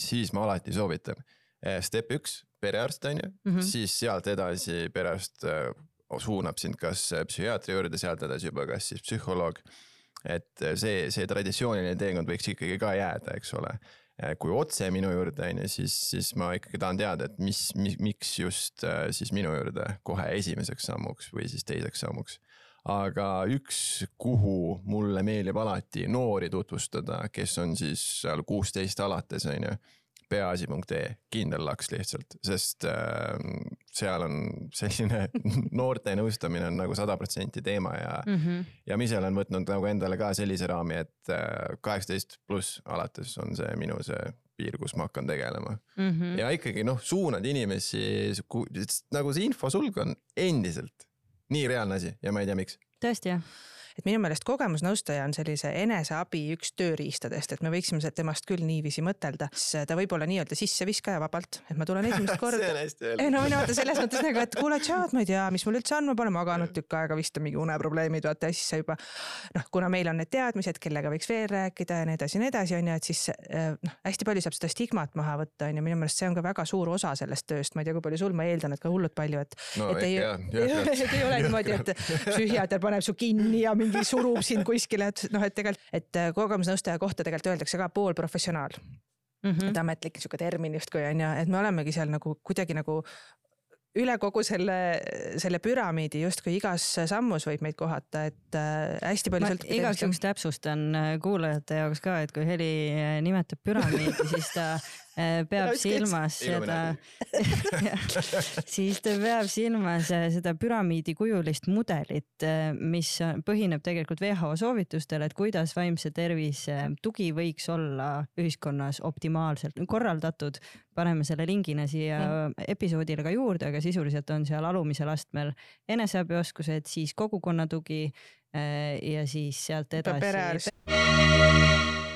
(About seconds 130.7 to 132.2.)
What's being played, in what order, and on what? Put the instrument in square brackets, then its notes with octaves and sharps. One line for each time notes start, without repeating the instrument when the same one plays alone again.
[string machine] D#2 D#5 C#6 F6 B6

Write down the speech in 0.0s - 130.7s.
siis ma alati soovitan. Eh, step üks, perearst on ju mm, -hmm. siis sealt edasi perearst eh, suunab sind kas psühhiaatri juurde, sealt edasi juba kas siis psühholoog. et see, see traditsiooniline teekond võiks ikkagi ka jääda, eks ole. Eh, kui otse minu juurde on ju, siis, siis ma ikkagi tahan teada, et mis, mis, miks just siis minu juurde kohe esimeseks sammuks või siis teiseks sammuks aga üks, kuhu mulle meeldib alati noori tutvustada, kes on siis seal kuusteist alates, on ju peaasi.ee, kindel laks lihtsalt, sest äh, seal on selline noorte nõustamine on nagu sada protsenti teema ja mm, -hmm. ja ma ise olen võtnud nagu endale ka sellise raami, et äh, kaheksateist äh, pluss alates on see minu see piir, kus ma hakkan tegelema mm. -hmm. ja ikkagi noh, suunad inimesi, nagu see infosulg on endiselt nii reaalne asi ja ma ei tea, miks. tõesti jah et minu meelest kogemusnõustaja on sellise eneseabi üks tööriistadest, et me võiksime temast küll niiviisi mõtelda, siis ta võib olla nii-öelda sisseviskaja vabalt, et ma tulen esimest korda. see on hästi öeldud. ei no mina vaata selles mõttes nagu, et kuule, tšaad, ma ei tea, mis mul üldse on, ma pole maganud tükk aega, vist on mingi uneprobleemid, vaata ja siis sa juba. noh, kuna meil on need teadmised, kellega võiks veel rääkida ja nii edasi ja nii edasi, on ju, et siis eh, noh, hästi palju saab seda stigmat maha võtta, on ju, minu meelest see on ka väga suur osa sellest tööst, ma ei tea, kui palju sul, ma eeldan, et ka hullult palju, et no,. et ei, ei ole niimoodi, et psühhiaater paneb su kinni ja mingi surub sind kuskile, et noh, et tegelikult, et äh, kogemusnõustaja kohta tegelikult öeldakse ka poolprofessionaal mm. -hmm. et ametlik sihuke termin justkui on ju, et me olemegi seal nagu kuidagi nagu üle kogu selle, selle püramiidi justkui igas sammus võib meid kohata, et äh, hästi palju sõltub. igaks juhuks täpsustan äh, kuulajate jaoks ka, et kui Heli nimetab püramiidi, siis ta peab silmas seda, siis ta peab silmas äh, seda püramiidikujulist mudelit, äh, mis põhineb tegelikult WHO soovitustel, et kuidas vaimse tervise tugi võiks olla ühiskonnas optimaalselt korraldatud. paneme selle lingina siia mm. episoodile ka juurde, aga sisuliselt on seal alumisel astmel eneseabioskused, siis kogukonna tugi ja siis sealt edasi perearst,